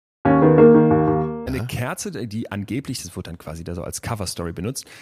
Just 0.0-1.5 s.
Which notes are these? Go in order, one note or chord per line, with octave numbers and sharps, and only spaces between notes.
D#2 C#4
D#3 B3
D#3 A#3
D#3
D#2
D#2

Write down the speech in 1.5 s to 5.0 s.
eine Kerze, die angeblich, das wurde dann quasi da so als Cover Story benutzt,